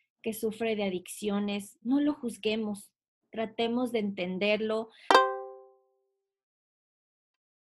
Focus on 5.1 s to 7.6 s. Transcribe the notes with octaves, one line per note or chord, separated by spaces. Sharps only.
G4 C5